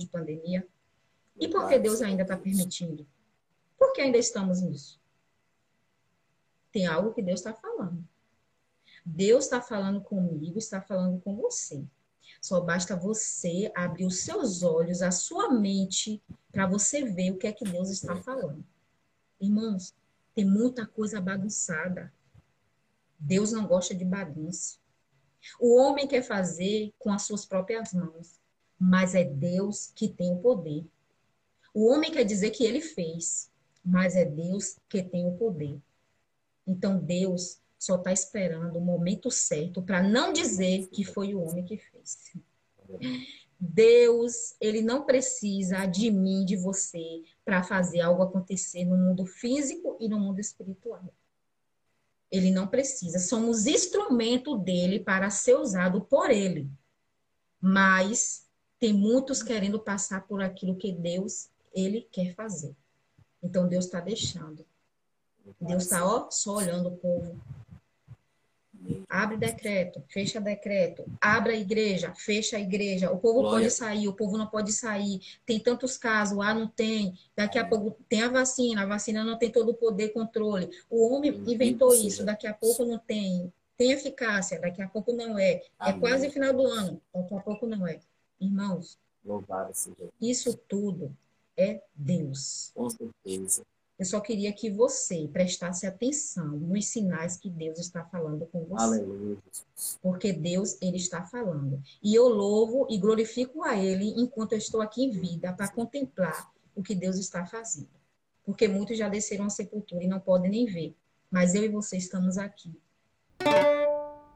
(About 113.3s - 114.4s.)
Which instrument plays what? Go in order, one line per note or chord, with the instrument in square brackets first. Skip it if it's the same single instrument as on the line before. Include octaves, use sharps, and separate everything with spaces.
[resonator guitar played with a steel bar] F#4
D4
A3
F#3
D4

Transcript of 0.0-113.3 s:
de pandemia. E por que Deus ainda está permitindo? Por que ainda estamos nisso? Tem algo que Deus está falando. Deus está falando comigo, está falando com você. Só basta você abrir os seus olhos, a sua mente, para você ver o que é que Deus está falando. Irmãos, tem muita coisa bagunçada. Deus não gosta de bagunça. O homem quer fazer com as suas próprias mãos, mas é Deus que tem o poder. O homem quer dizer que ele fez, mas é Deus que tem o poder. Então Deus só está esperando o momento certo para não dizer que foi o homem que fez. Deus, ele não precisa de mim, de você, para fazer algo acontecer no mundo físico e no mundo espiritual. Ele não precisa. Somos instrumento dele para ser usado por ele. Mas tem muitos querendo passar por aquilo que Deus, ele quer fazer. Então Deus está deixando. Deus está só olhando o povo. Abre decreto, fecha decreto, abre a igreja, fecha a igreja. O povo Glória. pode sair, o povo não pode sair. Tem tantos casos, ah, não tem. Daqui a pouco tem a vacina, a vacina não tem todo o poder controle. O homem inventou isso, daqui a pouco não tem. Tem eficácia, daqui a pouco não é. é Amém. É quase final do ano, daqui a pouco não é. Irmãos, isso tudo é Deus. Com certeza. Eu só queria que você prestasse atenção nos sinais que Deus está falando com você. Aleluia. Porque Deus, Ele está falando. E eu louvo e glorifico a Ele enquanto eu estou aqui em vida para contemplar o que Deus está fazendo. Porque muitos já desceram à sepultura e não podem nem ver. Mas eu e você estamos aqui.